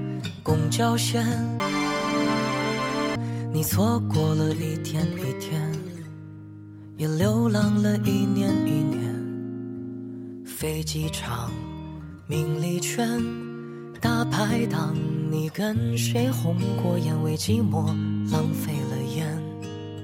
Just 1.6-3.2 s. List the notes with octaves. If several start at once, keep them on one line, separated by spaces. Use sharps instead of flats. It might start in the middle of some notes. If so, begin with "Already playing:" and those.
Already playing: D3 G3 D4 C6 D6
C3 A3 D4 C6